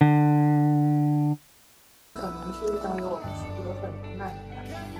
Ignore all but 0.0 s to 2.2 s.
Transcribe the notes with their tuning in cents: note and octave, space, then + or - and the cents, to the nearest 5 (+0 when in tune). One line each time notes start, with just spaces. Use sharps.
D3 +15